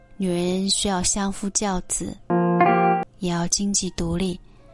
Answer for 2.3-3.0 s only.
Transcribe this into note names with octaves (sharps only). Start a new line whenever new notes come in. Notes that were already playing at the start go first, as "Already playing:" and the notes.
Already playing: F3 A#3
F4
F3 A#3 G4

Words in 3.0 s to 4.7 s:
也要经济独立；